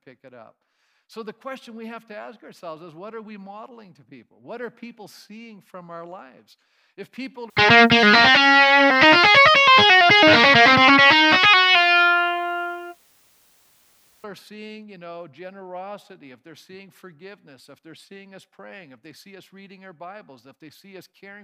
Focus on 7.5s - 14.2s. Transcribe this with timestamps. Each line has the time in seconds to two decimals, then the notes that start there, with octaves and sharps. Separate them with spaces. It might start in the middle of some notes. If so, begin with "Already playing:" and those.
7.59 G#3
7.70 A#3
7.91 A#3
8.03 G#3
8.14 A#3
8.25 C4
8.35 C#4
8.91 C4
9.01 D#4
9.13 F4
9.23 G#4
9.35 C#5
9.45 D#5
9.56 C#5
9.67 C5
9.78 G#4
9.89 F#4
10.01 F4
10.11 G#4
10.23 D#4
10.28 G#3
10.33 A#3
10.44 C#4
10.55 A#3
10.66 C4
10.77 C4
10.88 C#4
10.99 C#4
11.10 D#4
11.32 F#4
11.43 G#4
11.53 F#4
11.75 F4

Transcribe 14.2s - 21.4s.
are seeing, you know, generosity, if they're seeing forgiveness, if they're seeing us praying, if they see us reading our Bibles, if they see us caring